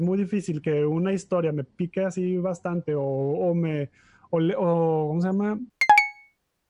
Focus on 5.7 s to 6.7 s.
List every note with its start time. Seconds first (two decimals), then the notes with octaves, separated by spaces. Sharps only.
5.81 C7
5.89 G#5
5.98 C#7